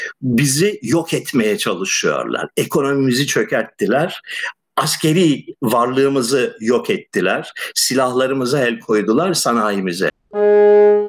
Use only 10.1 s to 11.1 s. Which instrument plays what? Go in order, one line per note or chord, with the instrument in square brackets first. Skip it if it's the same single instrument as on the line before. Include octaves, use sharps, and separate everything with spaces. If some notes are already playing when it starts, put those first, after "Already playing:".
[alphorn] G#3 [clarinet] G#4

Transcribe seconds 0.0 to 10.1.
Bizi yok etmeye çalışıyorlar. Ekonomimizi çökerttiler askeri varlığımızı yok ettiler. Silahlarımıza el koydular, sanayimize